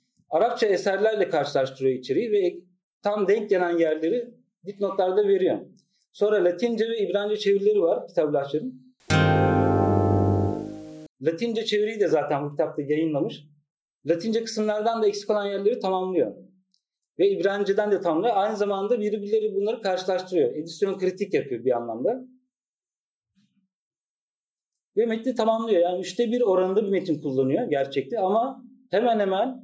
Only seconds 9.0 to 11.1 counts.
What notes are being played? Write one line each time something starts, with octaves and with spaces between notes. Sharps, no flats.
G#1 G2 D#3 C4 F4 G4 A4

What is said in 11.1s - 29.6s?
Latince çeviriyi de zaten bu kitapta yayınlamış. Latince kısımlardan da eksik olan yerleri tamamlıyor. Ve İbranice'den de tamamlıyor. Aynı zamanda birbirleri bunları karşılaştırıyor. Edisyon kritik yapıyor bir anlamda. Ve metni tamamlıyor. Yani üçte bir oranında bir metin kullanıyor gerçekte ama hemen hemen